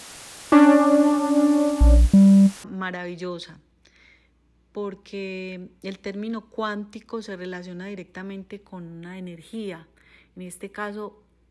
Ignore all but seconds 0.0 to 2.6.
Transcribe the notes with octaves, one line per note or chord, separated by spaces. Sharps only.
C#4 D4
A#1
G3